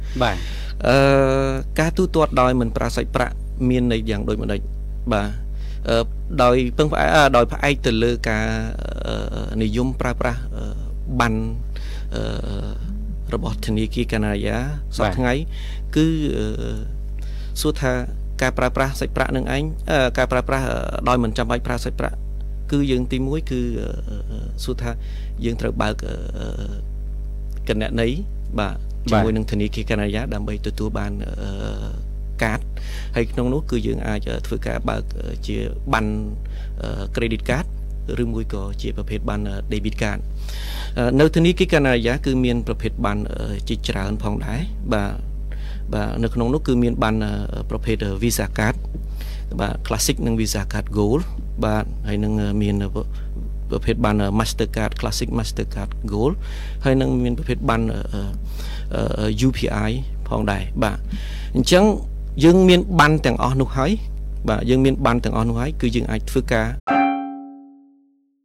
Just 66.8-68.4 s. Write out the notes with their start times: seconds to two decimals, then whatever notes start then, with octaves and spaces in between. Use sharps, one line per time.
66.87 C#4 F5 G5 E6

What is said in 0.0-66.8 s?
បាទអឺការទូទាត់ដោយមិនប្រើសាច់ប្រាក់មានន័យយ៉ាងដូចម្ដេចបាទអឺដោយពឹងផ្អែកអឺដោយផ្អែកទៅលើការអឺនិយមប្រើប្រាស់អឺប័ណ្ណអឺរបស់ធនាគារកាណាឌីយ៉ាសប្តាហ៍ថ្ងៃគឺអឺសួរថាការប្រើប្រាស់សាច់ប្រាក់នឹងឯងអឺការប្រើប្រាស់ដោយមិនចាំបាច់ប្រើសាច់ប្រាក់ គឺយើងទី1គឺអឺសួរថា យើងត្រូវបើកអឺកណន័យបាទជាមួយនឹងធនាគារកាណាឌីយ៉ាដើម្បីទទួលបានអឺកាតហើយក្នុងនោះគឺយើងអាចធ្វើការបើកជាប័ណ្ណ credit card ឬមួយក៏ជាប្រភេទប័ណ្ណ debit card នៅធនាគារកាណាឌីយ៉ាគឺមានប្រភេទប័ណ្ណជាច្រើនផងដែរបាទបាទនៅក្នុងនោះគឺមានប័ណ្ណ ប្រភេទ Visa card បាទ Classic និង Visa card Gold បាទហើយនឹងមាន ប្រភេទប័ណ្ណ Mastercard Classic Mastercard Gold ហើយនឹងមានប្រភេទប័ណ្ណ UPI ផងដែរបាទអញ្ចឹងយើងមានប័ណ្ណទាំងអស់នោះហើយបាទយើងមានប័ណ្ណទាំងអស់នោះហើយគឺយើងអាចធ្វើការ